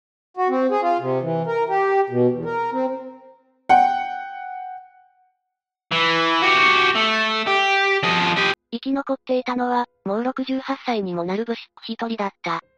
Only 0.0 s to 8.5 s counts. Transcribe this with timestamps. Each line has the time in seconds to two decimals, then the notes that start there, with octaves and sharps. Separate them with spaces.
0.37 F#4
0.49 C4
0.70 G#4
0.82 F4
0.99 C3
1.22 E3
1.46 A#4
1.69 G4
2.09 B2
2.30 E2
2.45 A#4
2.72 C4
3.69 F#5 G5
5.92 E3
6.43 F#4 G4
6.96 A3
7.47 G4
8.03 F3 D#5
8.36 G4 D#5